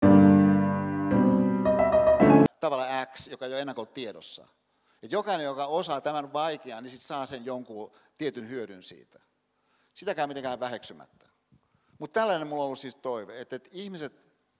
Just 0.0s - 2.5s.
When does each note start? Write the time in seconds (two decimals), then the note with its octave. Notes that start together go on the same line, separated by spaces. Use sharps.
0.02 G2 D3 G3 A#3 D5
1.11 B2 G3 C4
1.65 D#5
1.79 E5
1.92 D#5
2.07 D#5
2.20 D3 F3 A3 C#4 E5
2.30 G#5